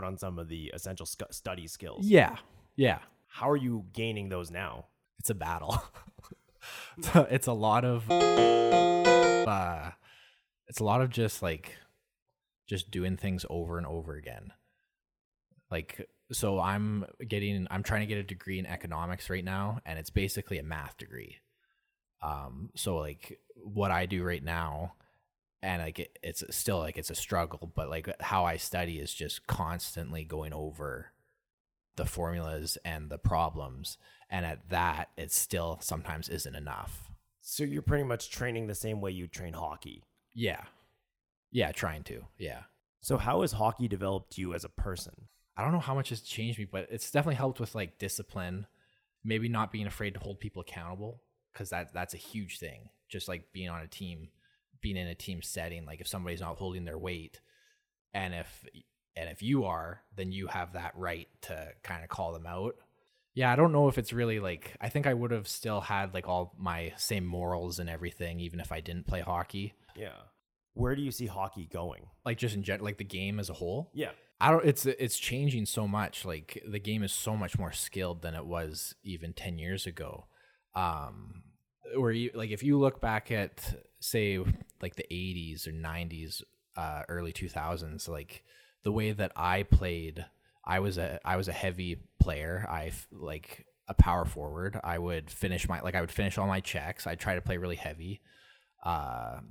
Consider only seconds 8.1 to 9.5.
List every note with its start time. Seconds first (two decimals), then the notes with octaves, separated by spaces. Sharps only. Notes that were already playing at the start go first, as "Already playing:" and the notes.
Already playing: F3
8.20 G#4
8.37 A#2
8.72 F3
9.05 F3 B4
9.23 A#4